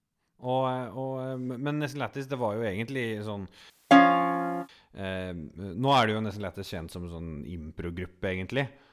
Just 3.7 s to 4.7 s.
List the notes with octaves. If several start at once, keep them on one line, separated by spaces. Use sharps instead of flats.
F3 C#4 F5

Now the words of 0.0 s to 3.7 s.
Og, og, men Nesten Lættis, det var jo egentlig sånn